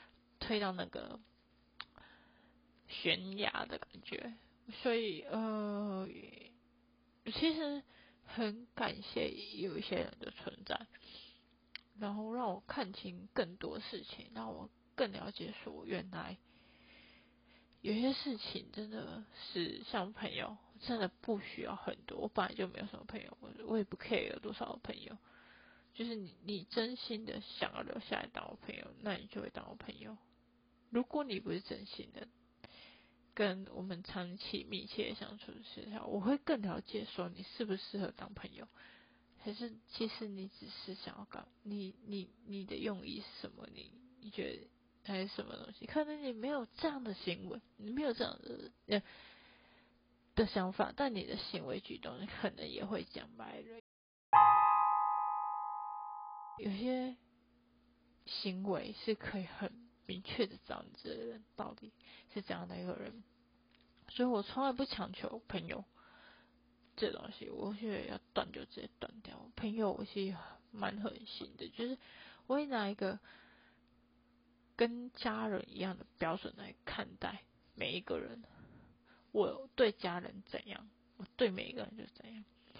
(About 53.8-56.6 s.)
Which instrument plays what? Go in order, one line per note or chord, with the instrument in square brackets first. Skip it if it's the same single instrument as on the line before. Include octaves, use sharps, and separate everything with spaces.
[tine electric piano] G#5 A5 B5 C6 D#6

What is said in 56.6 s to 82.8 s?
有些行为是可以很明确的知道你这个人到底是怎样的一个人，所以我从来不强求朋友这东西。我觉得要断就直接断掉。朋友我是蛮狠心的，就是我会拿一个跟家人一样的标准来看待每一个人。我对家人怎样，我对每一个人就怎样。